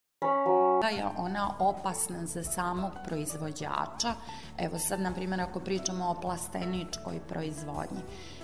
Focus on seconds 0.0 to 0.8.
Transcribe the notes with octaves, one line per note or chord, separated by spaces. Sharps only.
C#4 B5
F#3